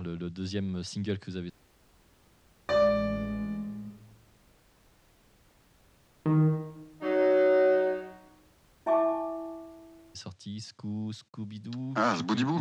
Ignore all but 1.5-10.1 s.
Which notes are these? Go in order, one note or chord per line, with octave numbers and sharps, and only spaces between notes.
A1 G#3 D5
D#3
F#3 D#4
E4 E5 G#5 A5 C#6 D6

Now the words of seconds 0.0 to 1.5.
Le, le deuxième single que vous avez